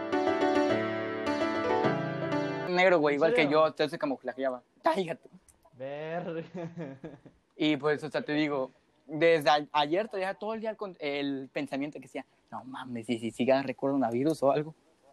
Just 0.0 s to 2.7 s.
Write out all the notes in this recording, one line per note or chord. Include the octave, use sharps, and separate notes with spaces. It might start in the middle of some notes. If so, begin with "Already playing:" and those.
Already playing: A2 G3 D4 E4
D4 F#4
E4 G4
D4 F#4
D4 F#4
A2 F#3 E4
D4
E4
E4
B4
F#4 A4
C#3 E3 G3 E4 G4
E4
D4